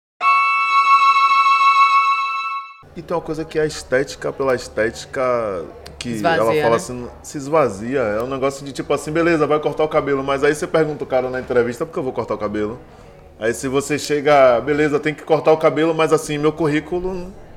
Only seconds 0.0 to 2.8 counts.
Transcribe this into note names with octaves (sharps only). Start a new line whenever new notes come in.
C#6 E6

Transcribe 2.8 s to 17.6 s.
E tem uma coisa que é a estética pela estética que Esvazia, ela fala né? assim, se esvazia. É um negócio de tipo assim, beleza, vai cortar o cabelo, mas aí você pergunta o cara na entrevista, por que eu vou cortar o cabelo? Aí se você chega, beleza, tem que cortar o cabelo, mas assim, meu currículo